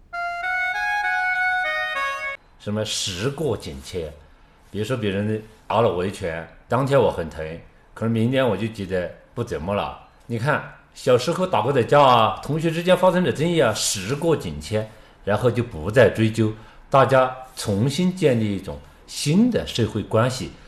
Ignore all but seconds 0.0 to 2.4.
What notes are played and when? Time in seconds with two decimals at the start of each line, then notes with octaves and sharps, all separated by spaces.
0.13 F5
0.43 F#5
0.74 G#5
1.04 F#5
1.35 F#5
1.65 D#5
1.95 C#5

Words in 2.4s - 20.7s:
什么时过境迁？比如说别人打了我一拳，当天我很疼，可能明天我就觉得。不怎么了，你看小时候打过的架啊，同学之间发生的争议啊，时过境迁，然后就不再追究，大家重新建立一种新的社会关系，